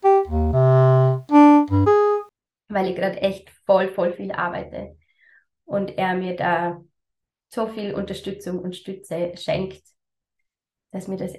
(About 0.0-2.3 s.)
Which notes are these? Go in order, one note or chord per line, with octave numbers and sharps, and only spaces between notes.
G4
D#2
C3
D4
G2
G#4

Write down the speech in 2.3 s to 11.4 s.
weil ich gerade echt voll, voll viel arbeite. Und er mir da so viel Unterstützung und Stütze schenkt, dass mir das